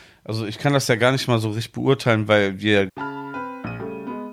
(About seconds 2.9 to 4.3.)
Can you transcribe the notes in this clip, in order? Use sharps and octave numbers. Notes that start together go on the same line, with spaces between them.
C#3 A5 B5 F6
C4 B4
A#1 D#7
C#3 G3 A3
G#3 B3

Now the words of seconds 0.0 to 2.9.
Also ich kann das ja gar nicht mal so richtig beurteilen, weil wir ja die